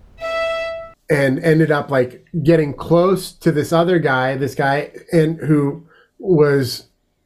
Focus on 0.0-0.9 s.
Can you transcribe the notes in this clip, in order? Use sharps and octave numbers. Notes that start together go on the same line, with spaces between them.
E5